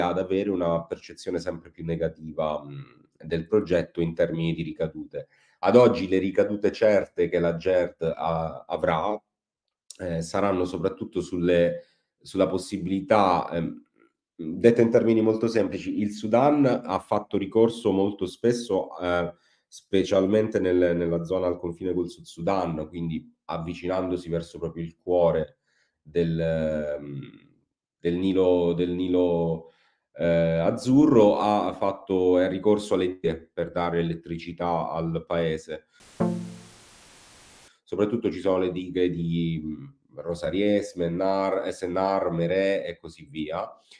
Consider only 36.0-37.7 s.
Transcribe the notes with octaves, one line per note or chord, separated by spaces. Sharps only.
A2 F3 A3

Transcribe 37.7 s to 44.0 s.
Soprattutto ci sono le dighe di Rosaries, Mennar, SNR, Merè e così via.